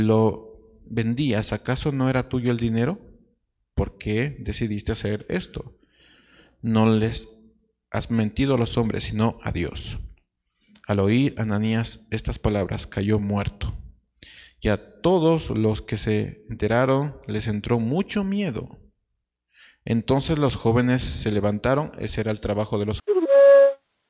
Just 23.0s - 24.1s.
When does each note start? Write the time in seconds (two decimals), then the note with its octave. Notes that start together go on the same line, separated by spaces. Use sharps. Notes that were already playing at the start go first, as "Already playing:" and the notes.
23.08 G#4
23.14 F#4
23.21 E4
23.27 C#5